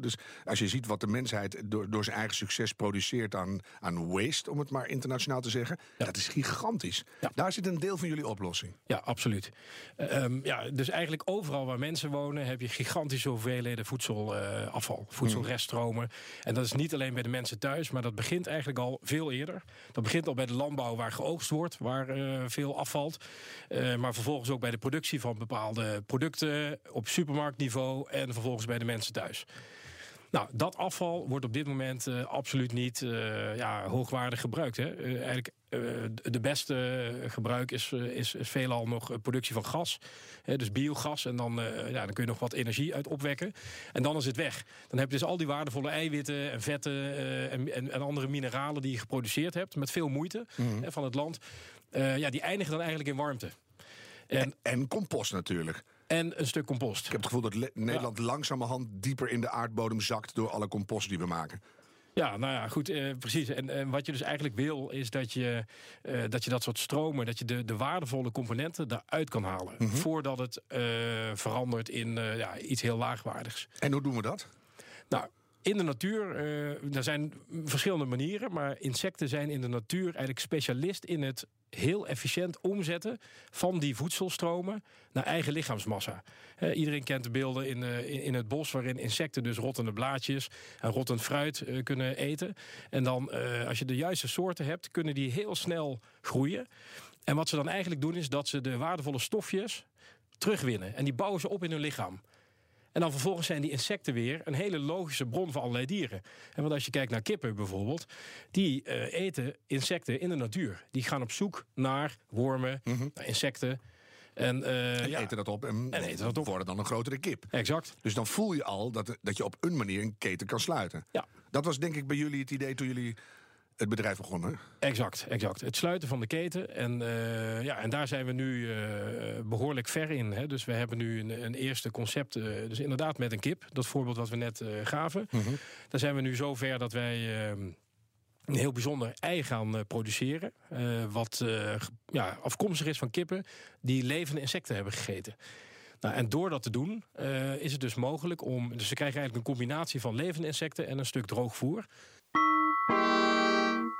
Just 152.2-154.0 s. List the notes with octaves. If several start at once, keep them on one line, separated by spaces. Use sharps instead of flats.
D#4 C#6 E6 B6
G3 G#3 A#3 E4 G4 C6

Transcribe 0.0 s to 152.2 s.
Dus als je ziet wat de mensheid door, door zijn eigen succes produceert aan, aan waste, om het maar internationaal te zeggen, ja. dat is gigantisch. Ja. Daar zit een deel van jullie oplossing. Ja, absoluut. Um, ja, dus eigenlijk overal waar mensen wonen heb je gigantische hoeveelheden voedselafval, uh, voedselreststromen. En dat is niet alleen bij de mensen thuis, maar dat begint eigenlijk al veel eerder. Dat begint al bij de landbouw waar geoogst wordt, waar uh, veel afvalt. Uh, maar vervolgens ook bij de productie van bepaalde producten op supermarktniveau en vervolgens bij de mensen thuis. Nou, dat afval wordt op dit moment uh, absoluut niet ja, hoogwaardig gebruikt. Hè. Eigenlijk de beste gebruik is, is, is, veelal nog productie van gas. Hè, dus biogas. En dan, ja, dan kun je nog wat energie uit opwekken. En dan is het weg. Dan heb je dus al die waardevolle eiwitten en vetten en, en, en, andere mineralen die je geproduceerd hebt. Met veel moeite mm hè, van het land. ja, die eindigen dan eigenlijk in warmte. En, en, en compost natuurlijk. En een stuk compost. Ik heb het gevoel dat Nederland ja. langzamerhand dieper in de aardbodem zakt door alle compost die we maken. Ja, nou ja, goed, eh, precies. En, en wat je dus eigenlijk wil, is dat je, eh, dat, je dat soort stromen, dat je de, de waardevolle componenten daaruit kan halen. Mm -hmm. Voordat het uh, verandert in ja, iets heel laagwaardigs. En hoe doen we dat? Nou, in de natuur, uh, er zijn verschillende manieren, maar insecten zijn in de natuur eigenlijk specialist in het heel efficiënt omzetten van die voedselstromen naar eigen lichaamsmassa. Iedereen kent de beelden in, uh, in het bos waarin insecten dus rottende blaadjes en rottend fruit uh, kunnen eten. En dan, als je de juiste soorten hebt, kunnen die heel snel groeien. En wat ze dan eigenlijk doen is dat ze de waardevolle stofjes terugwinnen. En die bouwen ze op in hun lichaam. En dan vervolgens zijn die insecten weer een hele logische bron voor allerlei dieren. En want als je kijkt naar kippen bijvoorbeeld, die uh, eten insecten in de natuur. Die gaan op zoek naar wormen, mm -hmm. naar insecten. En, uh, en ja, eten dat op en, en eten dat op. worden dan een grotere kip. Exact. Dus dan voel je al dat, dat je op een manier een keten kan sluiten. Ja. Dat was denk ik bij jullie het idee toen jullie het bedrijf begonnen. Exact, exact. Het sluiten van de keten. En, uh, ja, en daar zijn we nu uh, behoorlijk ver in. Hè. Dus we hebben nu een, een eerste concept. Uh, dus inderdaad met een kip. Dat voorbeeld wat we net gaven. Mm -hmm. Daar zijn we nu zo ver dat wij een heel bijzonder ei gaan eh, produceren. eh, wat eh, ja, afkomstig is van kippen die levende insecten hebben gegeten. Nou, en door dat te doen eh, is het dus mogelijk om. Dus ze krijgen eigenlijk een combinatie van levende insecten en een stuk droogvoer.